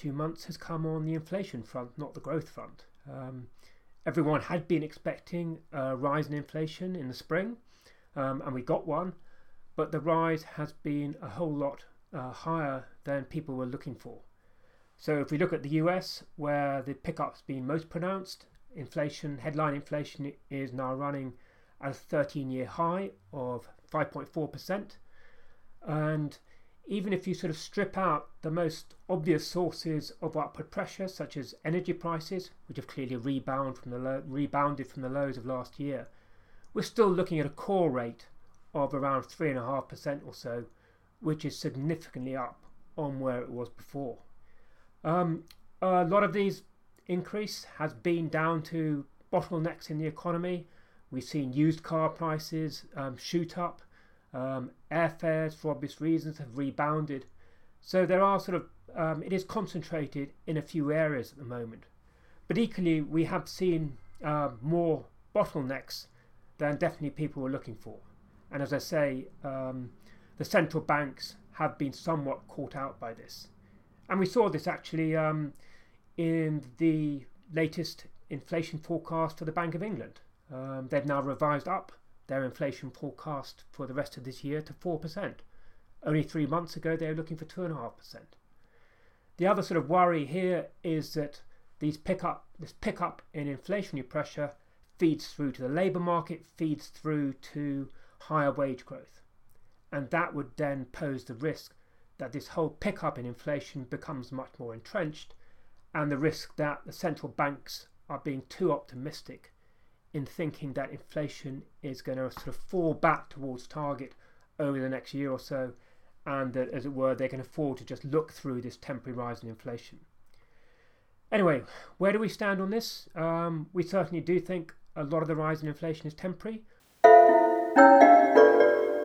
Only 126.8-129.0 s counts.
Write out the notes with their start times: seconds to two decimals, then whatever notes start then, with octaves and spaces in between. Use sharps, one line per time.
127.04 F4 A4 C5 E5 F5
127.29 E4
127.76 C#4 D#4 E4 C#5 G5 E6
128.01 D4 G4 D#5 F5
128.35 D4 F4 A4 B4 D5 C#6
128.60 G4 D5